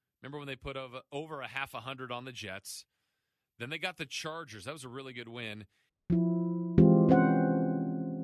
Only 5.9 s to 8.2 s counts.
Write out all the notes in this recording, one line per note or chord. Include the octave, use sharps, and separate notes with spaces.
F3 E4
E3 G#3 C4 F4 G4
C4 C#4 C5 F#5